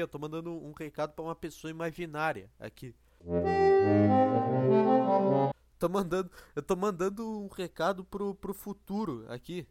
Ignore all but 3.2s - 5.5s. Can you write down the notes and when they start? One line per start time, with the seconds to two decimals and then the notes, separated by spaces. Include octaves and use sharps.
3.21 F2
3.44 G4
3.78 G#2
4.06 C4
4.28 A#2
4.44 C3
4.66 A3
4.83 C4
5.03 G3
5.24 C#3